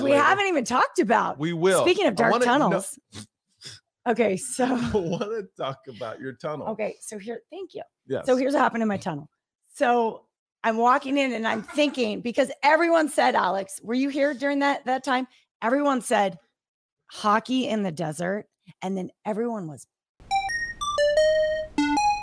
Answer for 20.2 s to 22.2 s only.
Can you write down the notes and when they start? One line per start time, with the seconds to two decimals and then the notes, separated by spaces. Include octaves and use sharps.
20.31 G5
20.49 A#6
20.81 D6
20.98 D5
21.17 D#5
21.78 D4
21.97 G#5